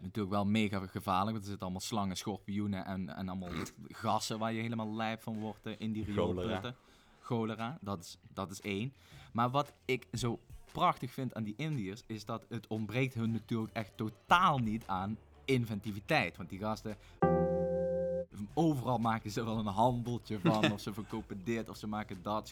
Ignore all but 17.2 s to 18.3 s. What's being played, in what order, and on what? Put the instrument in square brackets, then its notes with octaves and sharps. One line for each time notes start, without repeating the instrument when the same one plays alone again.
[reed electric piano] E2 F3 G4 [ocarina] C5